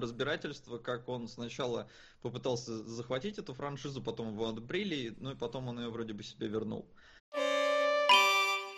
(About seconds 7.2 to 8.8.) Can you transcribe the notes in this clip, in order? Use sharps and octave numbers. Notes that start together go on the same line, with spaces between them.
C#4 C5 D5
G4 B5 D6 D#7 G7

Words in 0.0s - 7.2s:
разбирательства, как он сначала попытался захватить эту франшизу, потом его отбрили, ну и потом он ее вроде бы себе вернул.